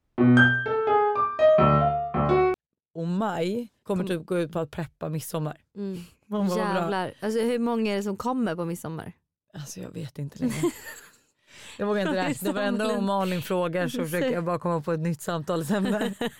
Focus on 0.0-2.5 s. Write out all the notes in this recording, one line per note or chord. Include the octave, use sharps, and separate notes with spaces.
B2
G6
A4
G#4
D6
D#5
D2
F5
D2
F#4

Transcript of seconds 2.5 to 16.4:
och maj kommer typ gå ut på att preppa midsommar. Mm. Bra. Jävlar. Alltså, hur många är det som kommer på midsommar? Alltså jag vet inte längre. Jag vågar inte Det räkna. Varenda samling. gång Malin frågar så försöker jag bara komma på ett nytt samtalsämne.